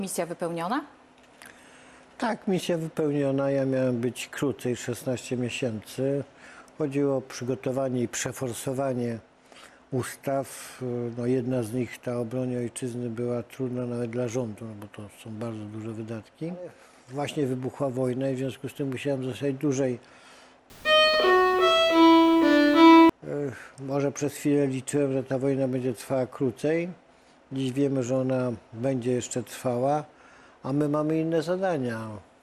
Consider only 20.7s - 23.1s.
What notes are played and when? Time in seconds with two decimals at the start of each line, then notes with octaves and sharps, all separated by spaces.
20.85 D#5
21.21 F#4
21.60 E5
21.91 E4
22.42 D4
22.75 E4